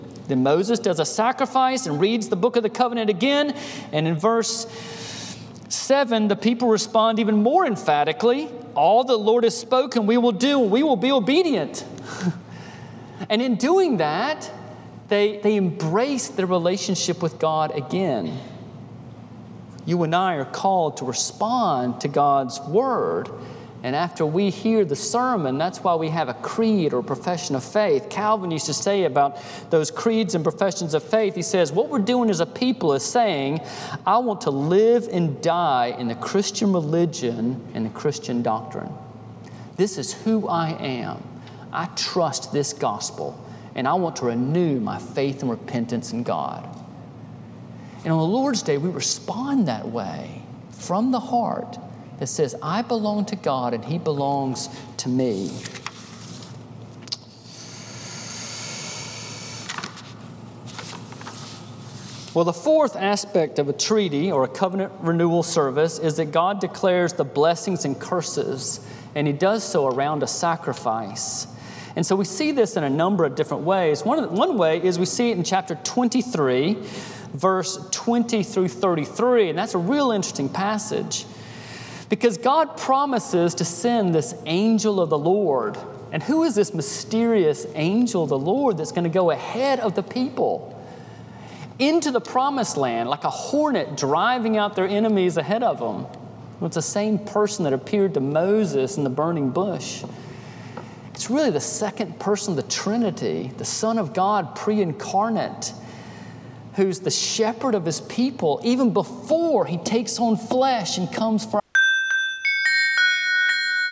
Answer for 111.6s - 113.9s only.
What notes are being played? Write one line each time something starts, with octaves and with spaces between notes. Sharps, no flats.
G6
G6
C#7
A#6
F#6
A#6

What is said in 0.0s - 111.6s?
Then Moses does a sacrifice and reads the book of the covenant again. And in verse 7, the people respond even more emphatically All the Lord has spoken, we will do, and we will be obedient. and in doing that, they, they embrace their relationship with God again. You and I are called to respond to God's word and after we hear the sermon, that's why we have a creed or profession of faith. Calvin used to say about those creeds and professions of faith, he says, What we're doing as a people is saying, I want to live and die in the Christian religion and the Christian doctrine. This is who I am. I trust this gospel, and I want to renew my faith and repentance in God. And on the Lord's Day, we respond that way from the heart that says, I belong to God and He belongs to me. Well, the fourth aspect of a treaty or a covenant renewal service is that God declares the blessings and curses, and He does so around a sacrifice. And so we see this in a number of different ways. One, one way is we see it in chapter 23, verse 20 through 33, and that's a real interesting passage. Because God promises to send this angel of the Lord. And who is this mysterious angel of the Lord that's going to go ahead of the people into the promised land like a hornet driving out their enemies ahead of them? it's the same person that appeared to Moses in the burning bush. It's really the second person of the Trinity, the Son of God pre incarnate who's the shepherd of his people, even before he takes on flesh and comes for